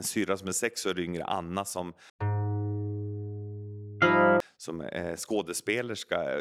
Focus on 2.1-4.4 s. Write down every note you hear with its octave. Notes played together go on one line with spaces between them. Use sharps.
G#2
F3 G3 D#4 E4 D#5 F5 B5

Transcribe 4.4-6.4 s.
som är skådespelerska,